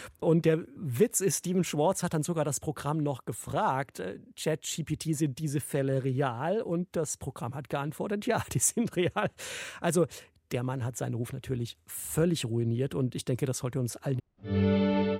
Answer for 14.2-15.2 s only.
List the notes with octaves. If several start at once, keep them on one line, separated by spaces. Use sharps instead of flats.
G2 D4 A4